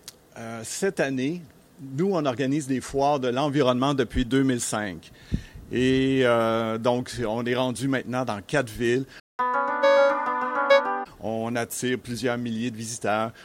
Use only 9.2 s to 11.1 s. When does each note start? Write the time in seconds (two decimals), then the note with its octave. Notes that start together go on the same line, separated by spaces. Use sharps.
9.39 B3
9.54 C#4
9.68 D4
9.83 D4 C#5
9.97 C#4
10.09 D4
10.26 B3
10.41 B3
10.55 C#4
10.70 D4 C#5
10.85 G4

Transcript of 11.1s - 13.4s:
On attire plusieurs milliers de visiteurs.